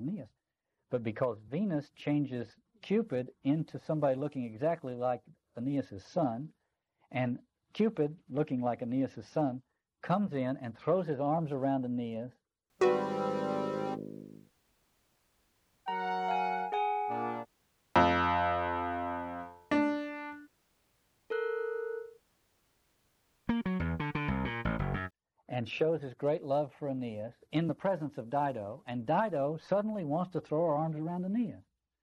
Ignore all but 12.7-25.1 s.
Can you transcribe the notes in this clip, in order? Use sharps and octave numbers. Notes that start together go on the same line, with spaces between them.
G#1 G3 C4 F#4 B4
F#3 A#4 F#5 A#5
F5 G#5
G#4 F#5 G#5
A#2 D4
F2
D4
A4 A#4 F#6
A#3
F#3
E2
D3
D3
C2
A#2
A1
F#1
F#2